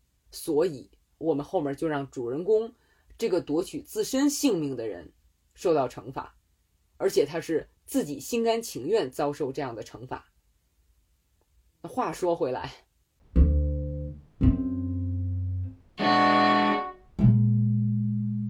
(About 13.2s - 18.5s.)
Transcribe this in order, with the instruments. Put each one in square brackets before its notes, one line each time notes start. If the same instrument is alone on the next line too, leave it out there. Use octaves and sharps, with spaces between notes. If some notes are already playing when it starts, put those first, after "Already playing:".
[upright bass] D2
F#2 C4
[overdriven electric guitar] G#3 D4 [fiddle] F#4
[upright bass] A#2 G#3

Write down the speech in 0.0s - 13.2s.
所以我们后面就让主人公这个夺取自身性命的人受到惩罚，而且他是自己心甘情愿遭受这样的惩罚。话说回来。